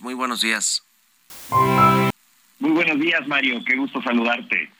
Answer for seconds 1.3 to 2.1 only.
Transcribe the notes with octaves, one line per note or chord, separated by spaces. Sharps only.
C3 G3 C4 E4 C6
E6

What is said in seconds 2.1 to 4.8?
Muy buenos días, Mario. Qué gusto saludarte.